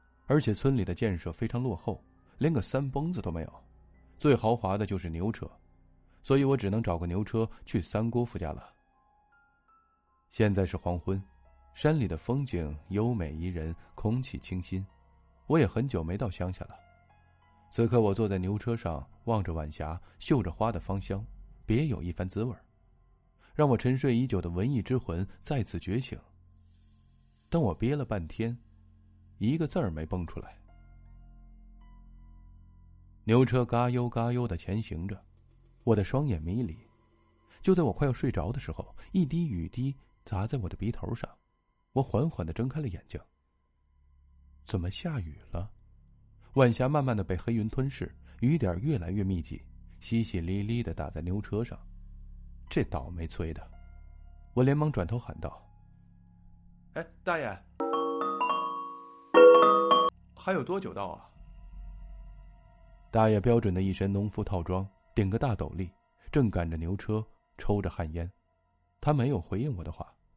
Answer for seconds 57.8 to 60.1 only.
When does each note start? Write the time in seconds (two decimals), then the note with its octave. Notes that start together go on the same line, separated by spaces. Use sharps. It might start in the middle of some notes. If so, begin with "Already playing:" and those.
Already playing: C#4 E4 A#4 C#5
57.93 C#6
58.21 D#6
58.41 B5
58.50 C#6
59.34 E4 G#4 B4 C#6
59.54 C#6
59.62 D#6
59.91 C#6